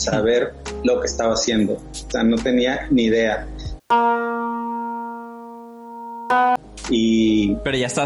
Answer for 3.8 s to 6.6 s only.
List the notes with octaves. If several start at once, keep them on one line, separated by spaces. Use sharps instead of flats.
A#3
B3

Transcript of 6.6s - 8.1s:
Y Pero ya estaba